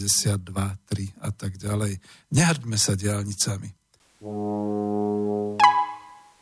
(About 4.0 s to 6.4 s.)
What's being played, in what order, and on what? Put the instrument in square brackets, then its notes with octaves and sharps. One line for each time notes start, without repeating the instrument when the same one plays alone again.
[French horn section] G#2
[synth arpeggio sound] G#5 B5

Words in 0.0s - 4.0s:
3 a tak ďalej. Nehrďme sa diálnicami.